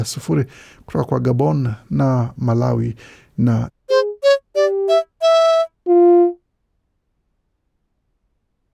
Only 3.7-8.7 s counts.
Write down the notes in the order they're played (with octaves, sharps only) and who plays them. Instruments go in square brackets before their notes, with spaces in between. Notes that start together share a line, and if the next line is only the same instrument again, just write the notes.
[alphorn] G#4 [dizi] C5
[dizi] C#5
[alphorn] G4 [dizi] D5
[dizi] E5
E5
[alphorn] F4